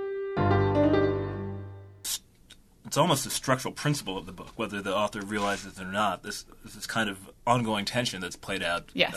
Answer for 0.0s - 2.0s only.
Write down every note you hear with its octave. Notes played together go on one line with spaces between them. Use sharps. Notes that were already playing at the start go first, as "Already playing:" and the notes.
Already playing: G4
G1 G2 D3 F4
G4
D4
D#4
G4